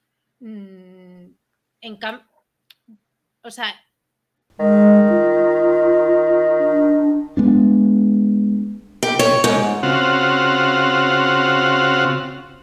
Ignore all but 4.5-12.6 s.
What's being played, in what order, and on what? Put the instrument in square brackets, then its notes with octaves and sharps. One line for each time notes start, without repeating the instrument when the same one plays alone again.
[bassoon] D#3 [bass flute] G#3
[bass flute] F4
D4
[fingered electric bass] G#3 B3 D4
[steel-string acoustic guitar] G4
C#5
G#2
[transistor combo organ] C#3 C4 F4 F#4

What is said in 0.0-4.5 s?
en o sea